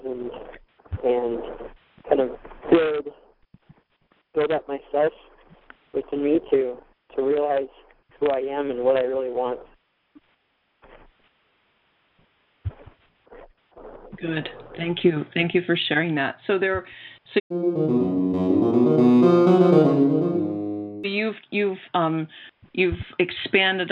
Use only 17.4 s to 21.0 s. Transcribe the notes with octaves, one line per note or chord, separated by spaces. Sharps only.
F3
F3
D#3
B2
F#2
F#2
F#2
G#2
A#2
B2
D#3
B2
F3
F#3
F3
D#3
C#3
C#3
D#3
F3
G#2